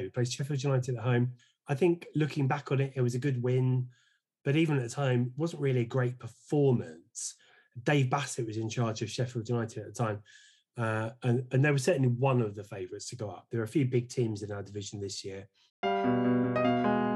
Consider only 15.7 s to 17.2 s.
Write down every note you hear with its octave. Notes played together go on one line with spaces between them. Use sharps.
G3 F5
B2
B2
B2
D#5
B2 F5
G#3